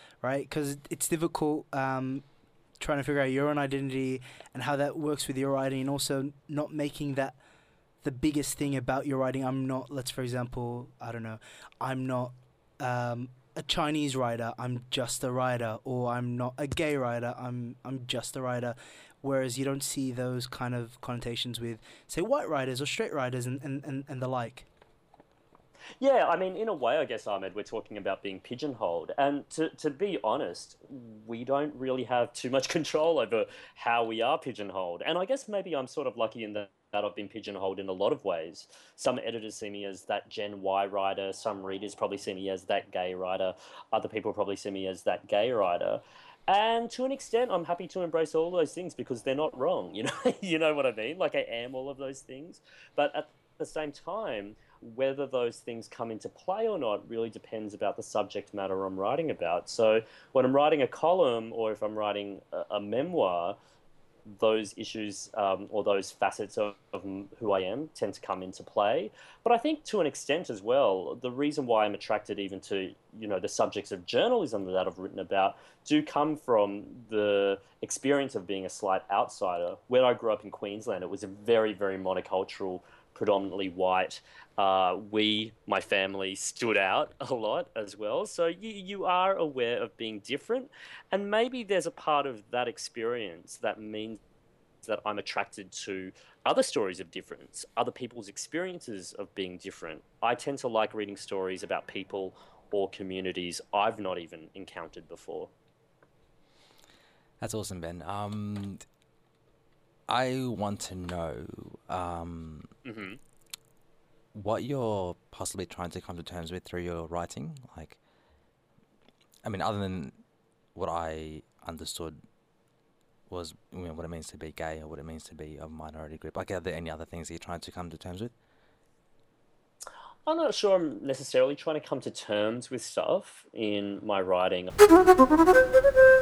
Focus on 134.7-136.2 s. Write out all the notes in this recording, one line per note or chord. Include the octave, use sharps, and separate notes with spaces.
G#4
E4
F#4
F#4
C4
D#4
E4
F#4
C5
C5
C#5
C5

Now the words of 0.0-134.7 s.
right? Because it's difficult um, trying to figure out your own identity and how that works with your writing, and also not making that the biggest thing about your writing. I'm not. Let's for example, I don't know. I'm not. Um, a Chinese writer, I'm just a writer, or I'm not a gay writer, I'm I'm just a writer. Whereas you don't see those kind of connotations with, say, white writers or straight writers and, and, and, and the like. Yeah, I mean, in a way, I guess, Ahmed, we're talking about being pigeonholed. And to, to be honest, we don't really have too much control over how we are pigeonholed. And I guess maybe I'm sort of lucky in that, that I've been pigeonholed in a lot of ways. Some editors see me as that Gen Y writer, some readers probably see me as that gay writer, other people probably see me as that gay writer. And to an extent, I'm happy to embrace all those things because they're not wrong. You know, you know what I mean? Like I am all of those things. But at the same time, whether those things come into play or not really depends about the subject matter I'm writing about. So when I'm writing a column or if I'm writing a, a memoir, those issues um, or those facets of, of, who I am tend to come into play. But I think to an extent as well, the reason why I'm attracted even to you know the subjects of journalism that I've written about do come from the experience of being a slight outsider. When I grew up in Queensland, it was a very very monocultural predominantly white. Uh, we, my family, stood out a lot as well. So you, you are aware of being different. And maybe there's a part of that experience that means that I'm attracted to other stories of difference, other people's experiences of being different. I tend to like reading stories about people or communities I've not even encountered before. That's awesome, Ben. Um, I want to know um, mm-hmm. what you're possibly trying to come to terms with through your writing. Like, I mean, other than what I understood was you know, what it means to be gay or what it means to be of a minority group. Like, are there any other things that you're trying to come to terms with? I'm not sure I'm necessarily trying to come to terms with stuff in my writing.